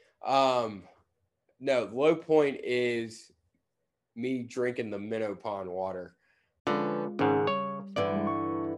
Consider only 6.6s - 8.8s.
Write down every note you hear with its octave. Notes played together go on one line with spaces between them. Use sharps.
D3 F3 G#3 C#4 F4 B4
G#1 G#2 C#3 C#4
G3 C#5
G2 D3 E3 D5
G3 G#3
C#6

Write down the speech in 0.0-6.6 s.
Um, no, the low point is me drinking the minnow pond water.